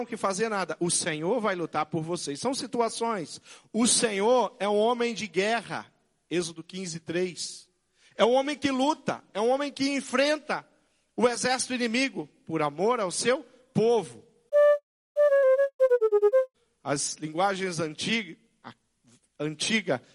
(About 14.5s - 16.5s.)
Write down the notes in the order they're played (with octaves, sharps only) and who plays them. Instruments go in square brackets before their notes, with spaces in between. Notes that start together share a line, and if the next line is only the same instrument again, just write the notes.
[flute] D5
D5
C#5
C5
C#5
C5
B4
A4
G#4
G#4
C5